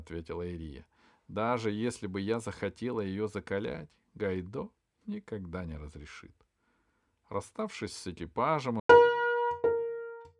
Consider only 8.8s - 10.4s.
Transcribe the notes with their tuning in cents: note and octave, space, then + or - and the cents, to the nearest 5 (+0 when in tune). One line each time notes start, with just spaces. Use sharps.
A#4 +40
A#4 -10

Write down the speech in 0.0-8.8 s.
ответила Ирия. «Даже если бы я захотела ее закалять, Гайдо никогда не разрешит». Расставшись с экипажем